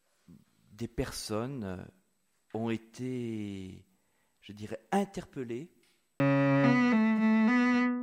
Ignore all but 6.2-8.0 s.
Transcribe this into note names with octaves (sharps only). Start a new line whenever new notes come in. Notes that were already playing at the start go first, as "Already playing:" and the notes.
Already playing: C#3
B3
A3
A3
B3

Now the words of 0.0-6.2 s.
des personnes ont été, je dirais, interpellées